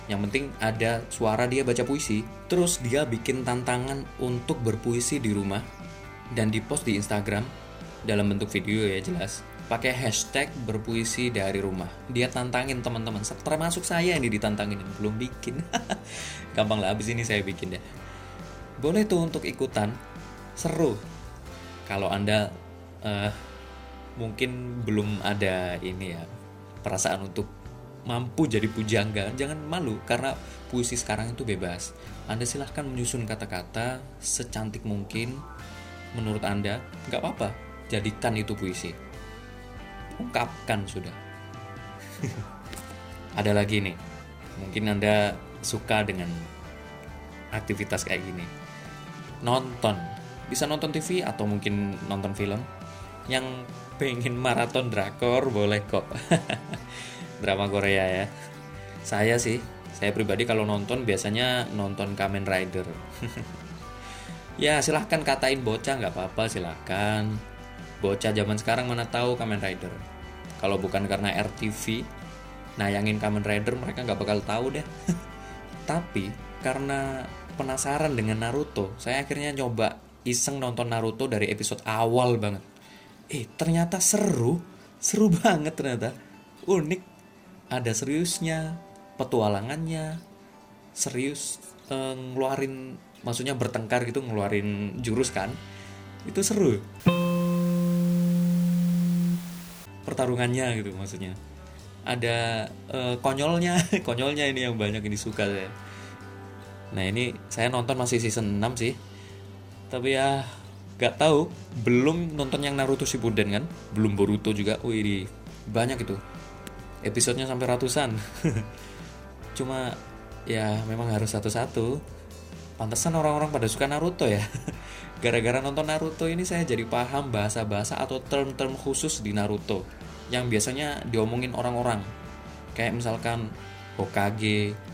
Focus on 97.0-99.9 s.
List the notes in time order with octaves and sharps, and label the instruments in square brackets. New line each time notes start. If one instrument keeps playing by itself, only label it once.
[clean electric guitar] F3 C5